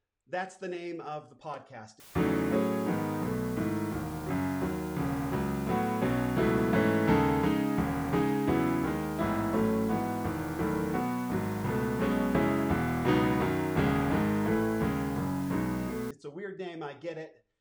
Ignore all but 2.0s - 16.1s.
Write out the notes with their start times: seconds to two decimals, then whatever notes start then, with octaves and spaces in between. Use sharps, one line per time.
2.15 E2 C#3 F#3 A3 D#4
2.51 A2 F#3 C#4 G#4 C#5
2.86 G#2 D#3 G#3 B3 D#4
3.21 B1 B2 A3
3.57 G#2 D#3 A3 E4
3.91 E1 D#2 D#3
4.26 F#2 C#3 F#3
4.61 D#2 D#3 F#3
4.97 E1 D#2 C#3
5.32 C#2 C#3 F#3
5.67 A2 F#3 B3 F#4
6.02 B1 B2 F#3 C#4
6.37 C#2 B2 F#3 A3 E4
6.73 G#2 E3 A3 C#4
7.07 D#2 C#3 G#3 D#4 A4
7.43 C#3 G#3 D#4
7.77 E1 D#2 C#3
8.13 C#3 G#3 D#4 G#4
8.47 E2 C#3 F#3 B3 E4
8.83 D#2 D#3 G#3
9.19 A1 G#2 E3 B3 E4
9.53 A1 A2 F#3 A3 C#4
9.89 G#2 E3 B3 F#4
10.24 E1 E2 D#3
10.59 F#1 E2 D#3 A3
10.94 B2 F#3 B3 F#4
11.29 G#1 G#2 F#3
11.64 C#2 B2 A3
11.99 B1 B2 G#3 C#4
12.35 F#2 C#3 G#3 C#4 E4
12.70 E1 E2 B2
13.05 C#2 B2 F#3 B3 D#4
13.40 F#2 D#3 F#3
13.75 E1 D#2 C#3 G#3
14.10 G#1 G#2 D#3 G#3
14.45 A1 A2 E3 A3
14.80 D#2 C#3 G#3
15.16 F#1 F#2 C#3
15.50 B1 B2 G#3 D#4
15.88 B2 A3